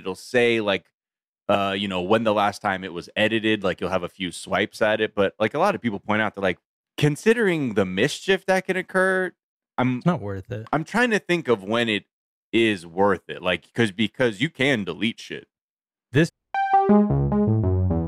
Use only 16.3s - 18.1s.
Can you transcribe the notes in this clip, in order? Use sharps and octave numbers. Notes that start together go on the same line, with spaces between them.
G5
G4
G#3
C#2
G#3
A2
F#2
E2